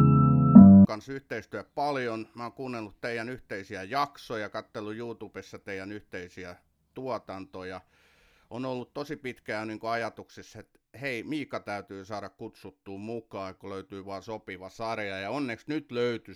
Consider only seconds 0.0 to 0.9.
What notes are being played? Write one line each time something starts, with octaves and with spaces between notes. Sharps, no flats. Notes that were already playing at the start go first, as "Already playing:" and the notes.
Already playing: E2 C#3 E3 G#3 E6
G2 G3